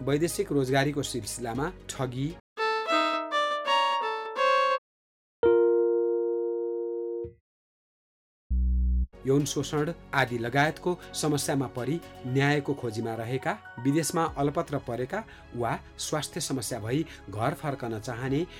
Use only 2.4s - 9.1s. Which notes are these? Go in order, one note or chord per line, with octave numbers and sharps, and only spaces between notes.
A4
D#4 E5
D5
C#5 A#5
A4
C5 C#5
F4 A#4
B1